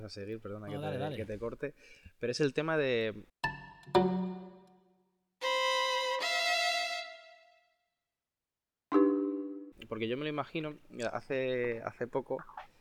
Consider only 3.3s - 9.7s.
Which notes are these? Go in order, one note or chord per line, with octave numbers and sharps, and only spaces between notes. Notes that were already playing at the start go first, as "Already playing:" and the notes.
A5
F#3
C5 B5
E5 F5
D4 D#4 G4 B4